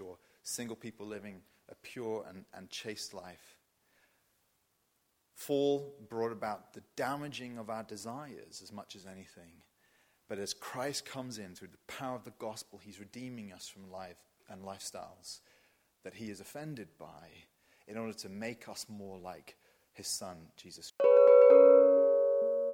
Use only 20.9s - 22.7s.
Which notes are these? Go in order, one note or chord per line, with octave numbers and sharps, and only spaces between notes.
C#5
G#4 B4
C#5
B4
B4
C#4 A#4 C#5
G#4
A#3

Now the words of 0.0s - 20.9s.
or single people living a pure and, and chaste life fall brought about the damaging of our desires as much as anything. But as Christ comes in through the power of the gospel, he's redeeming us from life and lifestyles that he is offended by in order to make us more like his son, Jesus